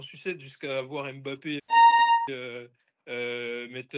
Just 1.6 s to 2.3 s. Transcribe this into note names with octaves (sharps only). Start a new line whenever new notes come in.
A#5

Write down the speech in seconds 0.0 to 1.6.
sucette jusqu'à voir Mbappé